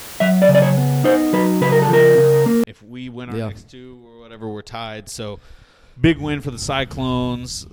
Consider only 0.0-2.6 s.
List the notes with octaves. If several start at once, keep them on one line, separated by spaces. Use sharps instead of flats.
F#3 E5
D5
C#3
D5
C#5
B3
D#4 C5
F#3 B4
C#3 B4
A#4
A4
F3 A#4
C#3
A#3